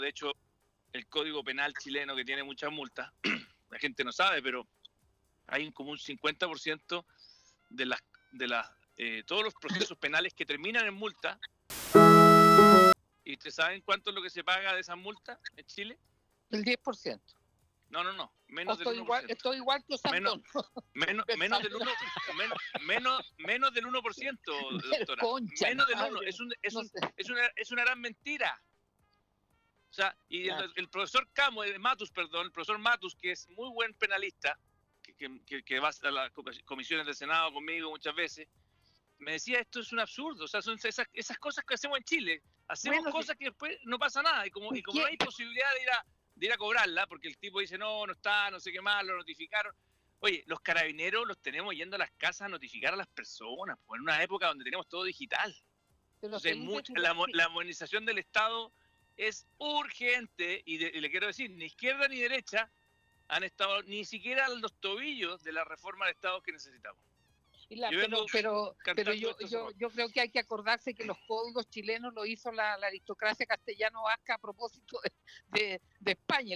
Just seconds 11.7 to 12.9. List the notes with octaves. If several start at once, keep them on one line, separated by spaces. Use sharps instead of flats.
E3 G#3 E5
G#3
F#3